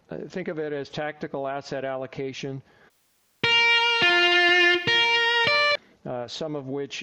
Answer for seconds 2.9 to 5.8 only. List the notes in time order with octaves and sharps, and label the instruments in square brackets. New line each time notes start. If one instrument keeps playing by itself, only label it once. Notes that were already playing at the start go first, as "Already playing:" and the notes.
[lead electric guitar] A#4
F4
A#4
D5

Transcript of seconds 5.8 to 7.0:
uh, some of which